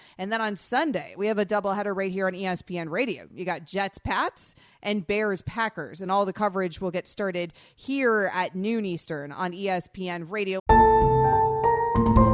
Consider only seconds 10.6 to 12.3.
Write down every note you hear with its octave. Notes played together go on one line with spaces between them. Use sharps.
A#2 A4 A5
C3
G5
A4 A5
A#4 A#5
A#2 C6
A2 A#5
A2 C5 C6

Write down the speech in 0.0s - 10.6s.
And then on Sunday, we have a doubleheader right here on ESPN Radio. You got Jets Pats and Bears Packers. And all the coverage will get started here at noon Eastern on ESPN Radio.